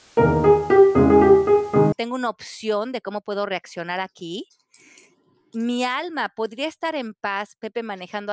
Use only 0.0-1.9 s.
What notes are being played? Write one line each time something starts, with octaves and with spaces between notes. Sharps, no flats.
E2 D#3 A#3 A#4
G#4
G4
E2 C#3 E3 G#3 G#4
G#4
G4
G#4
D#3 G#3 G#4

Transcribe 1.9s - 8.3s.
tengo una opción de cómo puedo reaccionar aquí. mi alma podría estar en paz, Pepe manejando